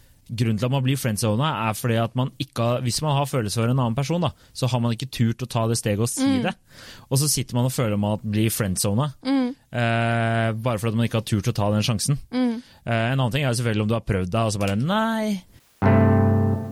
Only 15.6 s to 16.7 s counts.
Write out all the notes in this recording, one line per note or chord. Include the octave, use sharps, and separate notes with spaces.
G2 C3 A3